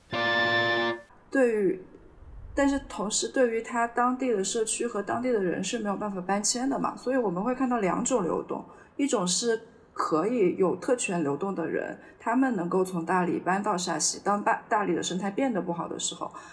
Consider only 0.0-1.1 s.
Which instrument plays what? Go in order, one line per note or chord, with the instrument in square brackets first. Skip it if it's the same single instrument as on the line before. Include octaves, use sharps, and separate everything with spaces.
[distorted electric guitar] F4 D5 [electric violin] A6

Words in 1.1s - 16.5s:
对于但是同时，对于他当地的社区和当地的人是没有办法搬迁的嘛，所以我们会看到两种流动，一种是可以有特权流动的人，他们能够从大理搬到沙溪，当大大理的生态变得不好的时候，